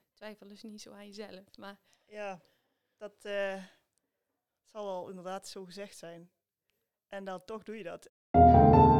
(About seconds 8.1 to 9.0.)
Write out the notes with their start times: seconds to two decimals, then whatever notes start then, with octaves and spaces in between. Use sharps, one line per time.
8.34 E1 F5
8.54 D2 G5
8.73 E1 A5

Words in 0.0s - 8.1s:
Twijfel dus niet zo aan jezelf. Maar Ja, dat eh, zal wel inderdaad zo gezegd zijn. En dan toch doe je dat.